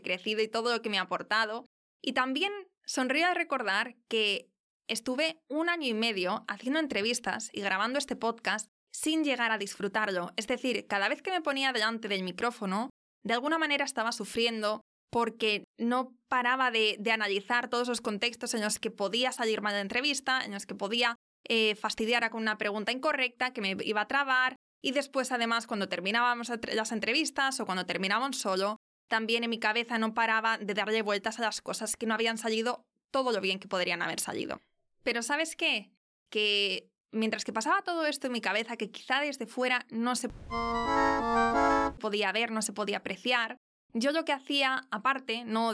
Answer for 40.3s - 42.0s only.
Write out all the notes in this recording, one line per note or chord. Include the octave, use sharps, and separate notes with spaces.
A#3 C6
B5
C#4 E4 A4
A#5
A#3 A5
G5
C#4 E4 A4 F5
A5